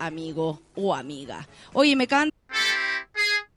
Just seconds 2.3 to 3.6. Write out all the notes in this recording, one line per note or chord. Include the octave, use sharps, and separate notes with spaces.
C4 E4 G4 A4
G#4